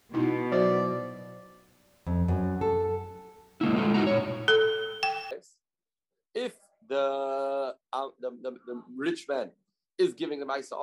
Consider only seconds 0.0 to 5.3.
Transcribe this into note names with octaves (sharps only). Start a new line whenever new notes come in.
B2 D#4 E4
F#3 F#4 C5 D5
F2
F#2
A4
G#3 A#3 E4
G#3 A3 F4
G2 D#4 E4 F#4 A#5
A#2 C#5
A4
G5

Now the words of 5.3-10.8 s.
If the, um, the, the, the rich man is giving the Maisa